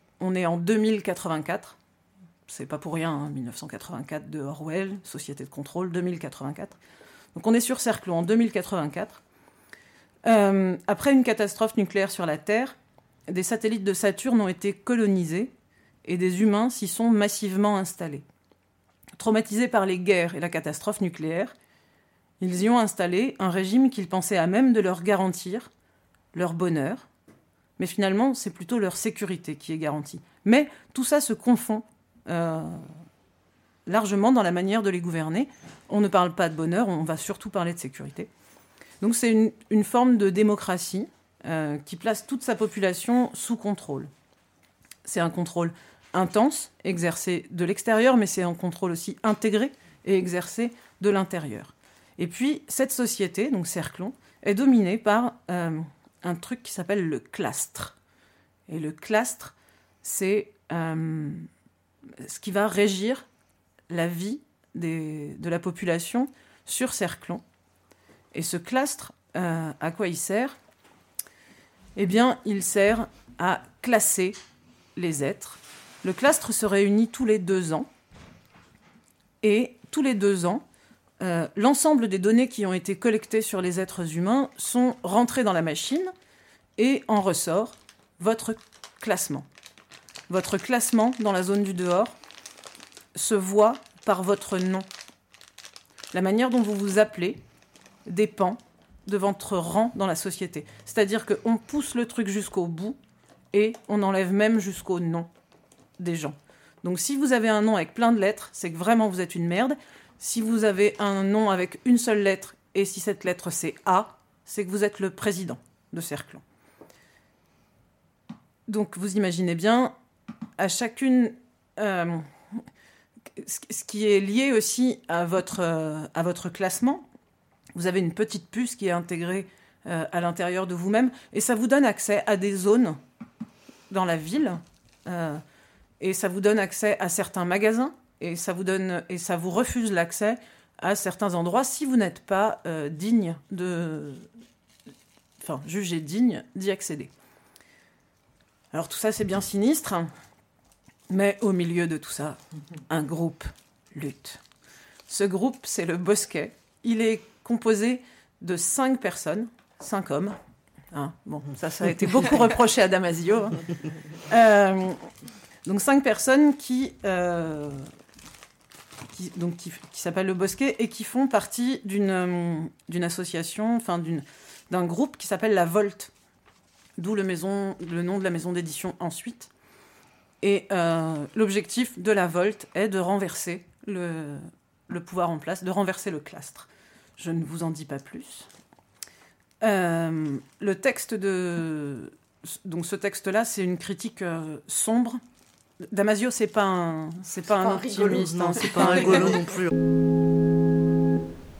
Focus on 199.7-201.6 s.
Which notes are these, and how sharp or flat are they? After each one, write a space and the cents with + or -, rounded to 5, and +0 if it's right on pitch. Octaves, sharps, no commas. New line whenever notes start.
E3 -5 C4 +0 G#4 +0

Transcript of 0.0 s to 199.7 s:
on est en 2084. c'est pas pour rien, 1984 hein, de Orwell, Société de contrôle, 2084. Donc on est sur Cerclon en 2084. Euh, après une catastrophe nucléaire sur la Terre, des satellites de Saturne ont été colonisés et des humains s'y sont massivement installés. Traumatisés par les guerres et la catastrophe nucléaire, ils y ont installé un régime qu'ils pensaient à même de leur garantir leur bonheur, mais finalement c'est plutôt leur sécurité qui est garantie. Mais tout ça se confond euh, largement dans la manière de les gouverner. On ne parle pas de bonheur, on va surtout parler de sécurité. Donc c'est une, forme de démocratie euh, qui place toute sa population sous contrôle. C'est un contrôle intense, exercé de l'extérieur, mais c'est un contrôle aussi intégré et exercé de l'intérieur. Et puis, cette société, donc Cerclon, est dominée par euh, un truc qui s'appelle le clastre. Et le clastre, c'est euh, ce qui va régir la vie de la population sur Cerclon. Et ce clastre, euh, à quoi il sert? Eh bien, il sert à classer les êtres. Le clastre se réunit tous les deux ans. Et tous les deux ans, euh, l'ensemble des données qui ont été collectées sur les êtres humains sont rentrées dans la machine et en ressort votre classement. Votre classement dans la zone du dehors se voit par votre nom. La manière dont vous vous appelez dépend de votre rang dans la société. C'est-à-dire qu'on pousse le truc jusqu'au bout et on enlève même jusqu'au nom des gens. Donc si vous avez un nom avec plein de lettres, c'est que vraiment vous êtes une merde. Si vous avez un nom avec une seule lettre, et si cette lettre c'est A, c'est que vous êtes le président de Cerclon. Donc vous imaginez bien, à chacune, euh, ce qui est lié aussi à votre, euh, à votre classement, vous avez une petite puce qui est intégrée euh, à l'intérieur de vous-même, et ça vous donne accès à des zones dans la ville, et ça vous donne accès à certains magasins, et ça vous donne et ça vous refuse l'accès à certains endroits si vous n'êtes pas euh, digne de, enfin jugé digne d'y accéder. Alors tout ça c'est bien sinistre, mais au milieu de tout ça, un groupe lutte. Ce groupe c'est le Bosquet. Il est composé de cinq personnes, cinq hommes. Hein, bon, ça, ça a été beaucoup reproché à Damasio. Hein. Euh, donc cinq personnes qui euh, qui, qui, s'appelle le Bosquet et qui font partie d'une euh, association, enfin d'un groupe qui s'appelle la Volte, d'où le, nom de la maison d'édition ensuite. Et euh, l'objectif de la Volte est de renverser le, pouvoir en place, de renverser le clastre. Je ne vous en dis pas plus. Le texte de donc ce texte-là, c'est une critique sombre Damasio, c'est pas un, c'est pas, un optimiste, hein, c'est pas un rigolo non plus.